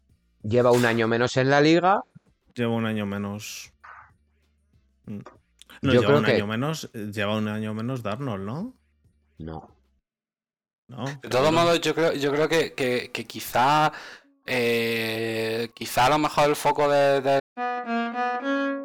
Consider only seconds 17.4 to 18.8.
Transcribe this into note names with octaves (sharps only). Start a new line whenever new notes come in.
B3
A#3
B3
C#4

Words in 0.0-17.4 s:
Lleva un año menos en la liga. Lleva un año menos. Mm. No, lleva un año menos. Lleva un año menos Darnold, ¿no? No. No. De todos modos, yo creo, yo creo que, que, quizá. Eh, quizá a lo mejor el foco de,